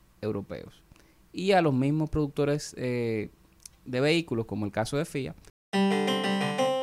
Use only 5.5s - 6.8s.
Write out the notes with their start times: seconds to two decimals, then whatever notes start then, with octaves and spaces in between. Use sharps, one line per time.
5.73 G3
5.91 D3
6.08 C4
6.24 G3
6.41 D3
6.58 C4